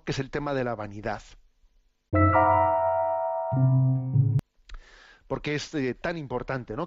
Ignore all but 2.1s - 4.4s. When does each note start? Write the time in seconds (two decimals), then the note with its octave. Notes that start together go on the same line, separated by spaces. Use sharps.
2.13 F#2 D#4 C5 E5 E6 B6
2.33 E5 F#5 A#5 B5 D6 F6
3.53 C3 C4
4.13 A2 C#3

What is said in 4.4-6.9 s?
porque es eh, tan importante ¿no?